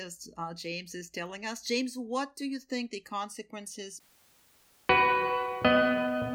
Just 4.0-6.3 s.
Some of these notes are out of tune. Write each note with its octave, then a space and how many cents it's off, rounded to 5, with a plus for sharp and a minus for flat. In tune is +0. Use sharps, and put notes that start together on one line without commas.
F#4 +20 B4 +5
B3 +15 D#5 +0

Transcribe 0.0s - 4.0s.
as uh, James is telling us. James, what do you think the consequences